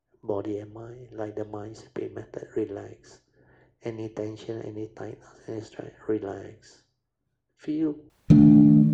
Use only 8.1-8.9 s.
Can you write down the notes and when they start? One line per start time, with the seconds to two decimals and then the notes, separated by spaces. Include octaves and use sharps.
8.30 D#3 A3 D4